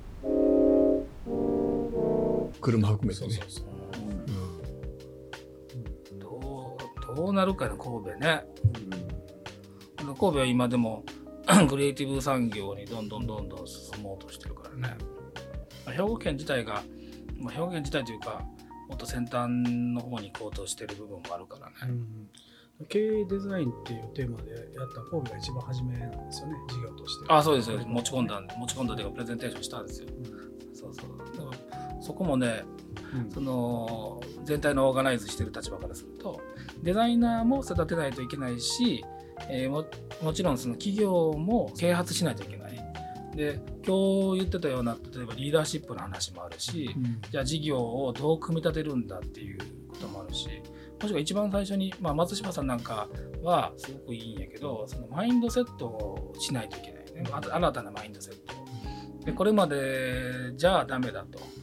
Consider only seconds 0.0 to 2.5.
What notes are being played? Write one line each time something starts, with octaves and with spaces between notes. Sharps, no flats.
C#4 D#4 F#4 G#4 C5 D#5
D2 G2 C3 G3 A#3
B2 D#3 F#3 A3 F#4 A#4